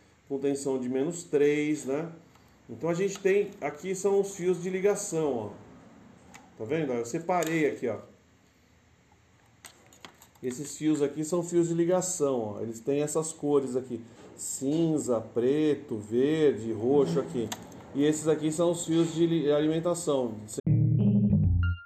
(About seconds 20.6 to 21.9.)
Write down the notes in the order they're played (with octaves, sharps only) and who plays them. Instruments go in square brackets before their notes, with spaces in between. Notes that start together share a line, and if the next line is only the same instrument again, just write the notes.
[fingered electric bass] A#2 D3 F#3 [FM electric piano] D#3
[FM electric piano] G3 G#3
[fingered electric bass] G2 D#3
[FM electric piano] A1 [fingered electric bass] F2
[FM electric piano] F6